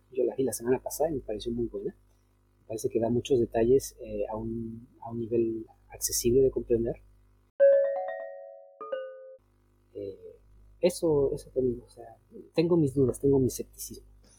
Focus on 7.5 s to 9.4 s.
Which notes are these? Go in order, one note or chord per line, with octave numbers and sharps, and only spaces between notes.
C#5
D#5
E5
F#5
E5
E5
A4
C5